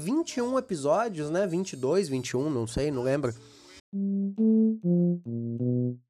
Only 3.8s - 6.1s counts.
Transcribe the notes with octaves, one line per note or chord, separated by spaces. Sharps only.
G3
A3
F3
A#2
B2